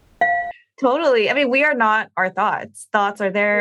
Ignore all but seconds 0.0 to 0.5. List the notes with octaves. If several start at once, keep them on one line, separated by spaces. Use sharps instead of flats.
F5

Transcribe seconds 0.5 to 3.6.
Totally. I mean, we are not our thoughts. Thoughts are there.